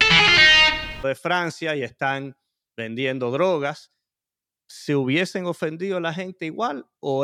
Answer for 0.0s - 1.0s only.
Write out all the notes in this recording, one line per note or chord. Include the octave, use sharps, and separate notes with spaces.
A4
E3
G#4
F4
D#4